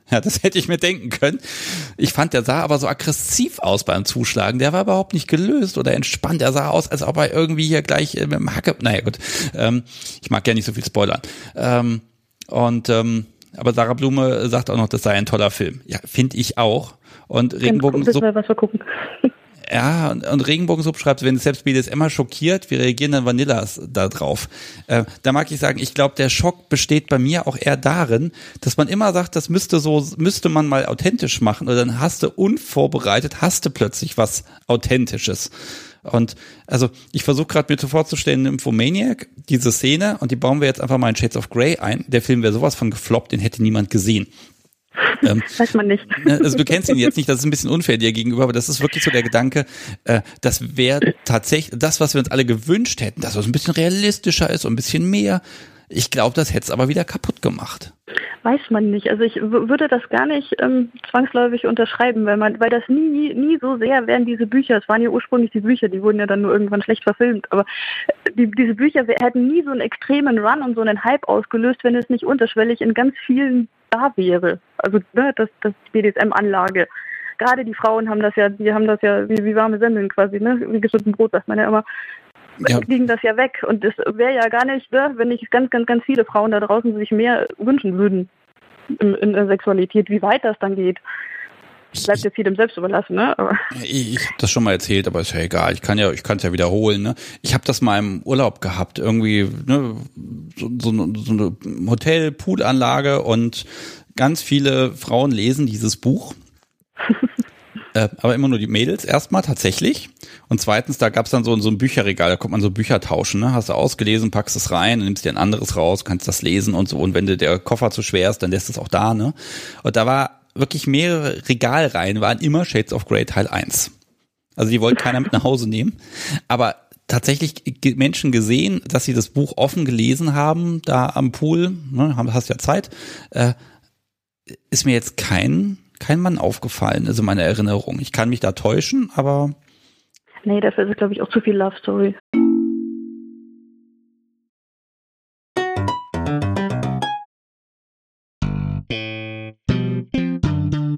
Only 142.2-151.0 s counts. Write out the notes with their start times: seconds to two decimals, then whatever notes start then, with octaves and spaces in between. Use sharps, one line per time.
142.34 A#3 C#4 E4
145.57 F#4
145.76 G2
145.88 B5
146.14 E2
146.26 D3
146.42 G2
146.56 G3
146.70 B1
146.83 C2
147.02 G#5
148.42 G1
148.90 A2
149.69 B2 F3 G3
150.14 F3 C4
150.43 F#2 D3
150.72 D3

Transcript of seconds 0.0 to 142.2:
Ja, das hätte ich mir denken können. Ich fand, der sah aber so aggressiv aus beim Zuschlagen. Der war überhaupt nicht gelöst oder entspannt. Er sah aus, als ob er irgendwie hier gleich äh, mit dem Hacke. Naja, gut. Ähm, ich mag ja nicht so viel spoilern. Ähm, und ähm, aber Sarah Blume sagt auch noch, das sei ein toller Film. Ja, finde ich auch. Und Regenbogen. Wir. Ja, und, und Regenbogensub schreibt, wenn selbst BDSM schockiert, wie reagieren dann Vanillas da drauf? Äh, da mag ich sagen, ich glaube, der Schock besteht bei mir auch eher darin, dass man immer sagt, das müsste so, müsste man mal authentisch machen, oder dann hast du unvorbereitet, hast du plötzlich was Authentisches. Und also ich versuche gerade mir vorzustellen, Infomaniac, diese Szene, und die bauen wir jetzt einfach mal in Shades of Grey ein. Der Film wäre sowas von gefloppt, den hätte niemand gesehen. Ähm, Weiß man nicht. Ne, also du kennst ihn jetzt nicht, das ist ein bisschen unfair dir gegenüber, aber das ist wirklich so der Gedanke, äh, das wäre tatsächlich das, was wir uns alle gewünscht hätten, dass es ein bisschen realistischer ist und ein bisschen mehr. Ich glaube, das hätte es aber wieder kaputt gemacht. Weiß man nicht. Also ich würde das gar nicht ähm, zwangsläufig unterschreiben, weil man, weil das nie, nie so sehr wären diese Bücher. Es waren ja ursprünglich die Bücher, die wurden ja dann nur irgendwann schlecht verfilmt. Aber die, diese Bücher hätten nie so einen extremen Run und so einen Hype ausgelöst, wenn es nicht unterschwellig in ganz vielen da wäre. Also ne, das, das BDSM-Anlage. Gerade die Frauen haben das ja, die haben das ja wie, wie warme Semmeln quasi, ne? Wie geschnitten Brot, sagt man ja immer. Ja. liegen das ja weg. Und es wäre ja gar nicht, ne, wenn nicht ganz, ganz, ganz viele Frauen da draußen sich mehr wünschen würden in, in der Sexualität, wie weit das dann geht. Bleibt jetzt jedem selbst überlassen, ne? Aber ich, ich habe das schon mal erzählt, aber ist ja egal. Ich kann ja, ich kann es ja wiederholen, ne? Ich habe das mal im Urlaub gehabt, irgendwie, ne, so, so, so eine Hotel-Poolanlage und ganz viele Frauen lesen dieses Buch. äh, aber immer nur die Mädels erstmal tatsächlich. Und zweitens, da gab's dann so, so ein Bücherregal, da kommt man so Bücher tauschen, ne? Hast du ausgelesen, packst es rein, nimmst dir ein anderes raus, kannst das lesen und so. Und wenn dir der Koffer zu schwer ist, dann lässt es auch da, ne? Und da war wirklich mehrere Regalreihen, waren immer Shades of Grey Teil 1. Also die wollte keiner mit nach Hause nehmen. Aber tatsächlich Menschen gesehen, dass sie das Buch offen gelesen haben, da am Pool, ne, hast ja Zeit, äh, ist mir jetzt kein, kein Mann aufgefallen, also meine Erinnerung. Ich kann mich da täuschen, aber. Nee, dafür ist es, glaube ich, auch zu viel Love Story.